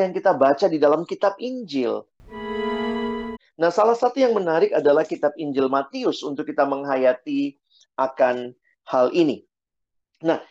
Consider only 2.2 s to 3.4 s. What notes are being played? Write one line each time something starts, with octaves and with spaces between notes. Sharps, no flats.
A3 A#3 G#4 B5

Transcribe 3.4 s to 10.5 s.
Nah, salah satu yang menarik adalah kitab Injil Matius untuk kita menghayati akan hal ini. Nah,